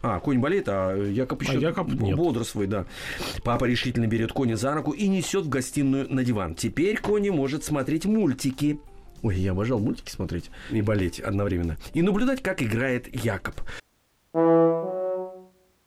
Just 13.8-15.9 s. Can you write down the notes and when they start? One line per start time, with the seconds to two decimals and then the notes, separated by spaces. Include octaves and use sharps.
14.35 E3
14.82 F#3